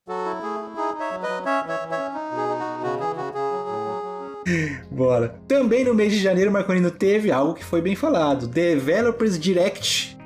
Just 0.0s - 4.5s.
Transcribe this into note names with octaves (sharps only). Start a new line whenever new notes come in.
F#3 F#4 A4
E4
A3 G#4
E4
D#4 G#4
D#4
C#5 E5
F#3
B4 D#5
F#3
C#4 C#5 E5
E3
C#5 E5
E3
C#5 E5
C#4
D#4
B2
G#4
D#4
F#4
B2
C#3 F#4
E3 G#4
C#3 F#4
C#3 G#4
F#3
A2
F#3
F#3
C#4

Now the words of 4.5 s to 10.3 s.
Bora. Também no mês de janeiro, Marconino teve algo que foi bem falado: Developers Direct.